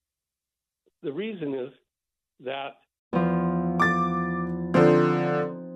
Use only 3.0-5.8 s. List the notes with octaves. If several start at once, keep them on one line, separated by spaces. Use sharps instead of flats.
E2 F3
D6 A6
D3 F3 C4 D#4 C5